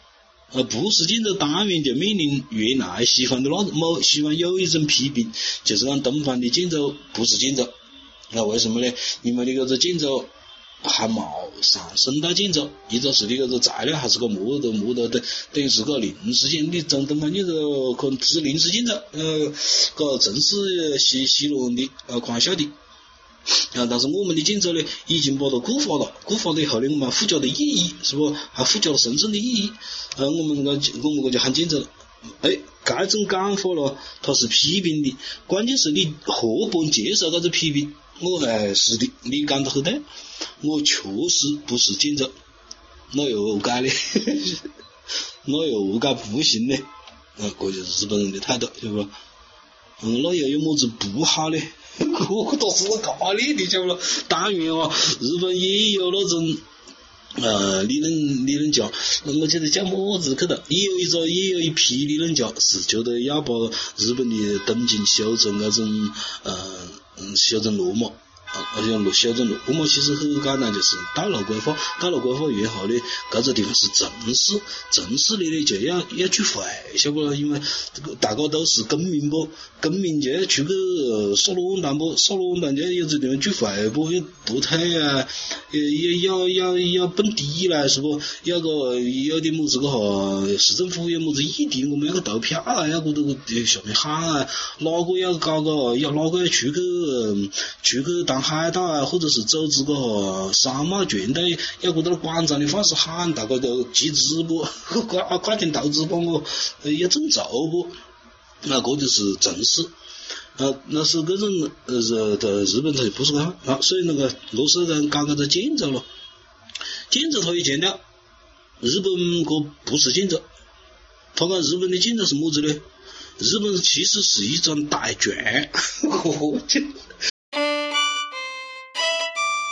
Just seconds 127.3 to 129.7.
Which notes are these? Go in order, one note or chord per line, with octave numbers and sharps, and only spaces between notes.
D4
D6 F#6
C5
E5 B5
D6